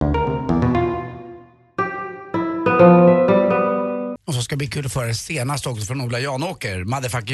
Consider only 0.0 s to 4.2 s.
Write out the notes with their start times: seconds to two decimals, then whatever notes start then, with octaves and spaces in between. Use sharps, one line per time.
0.01 D2
0.14 A#4
0.27 C3
0.49 E2
0.62 B2
0.75 F4
1.78 G4
2.34 E4
2.66 B3
2.79 F3
3.07 E5
3.28 G3
3.50 B3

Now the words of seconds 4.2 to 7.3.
Och så ska det bli kul att få det senast också från Ola Janåker, motherfucker